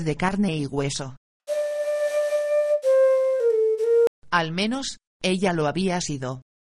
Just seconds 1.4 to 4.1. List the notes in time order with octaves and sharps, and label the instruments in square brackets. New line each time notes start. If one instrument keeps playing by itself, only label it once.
[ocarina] D5
C5
A#4
A4
A4
A#4